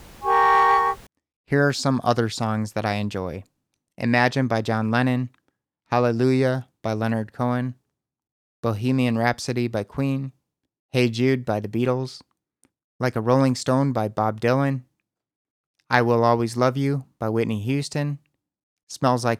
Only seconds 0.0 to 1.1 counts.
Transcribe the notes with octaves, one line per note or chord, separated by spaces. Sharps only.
G4 A#4 G#5 C#6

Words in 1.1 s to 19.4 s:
Here are some other songs that I enjoy Imagine by John Lennon, Hallelujah by Leonard Cohen, Bohemian Rhapsody by Queen, Hey Jude by the Beatles, Like a Rolling Stone by Bob Dylan, I Will Always Love You by Whitney Houston, Smells Like